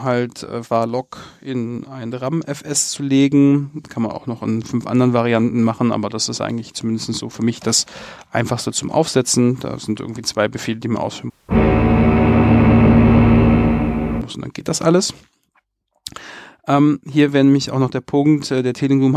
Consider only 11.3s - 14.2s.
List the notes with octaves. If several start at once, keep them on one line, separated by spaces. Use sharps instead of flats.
A1 D#2 D3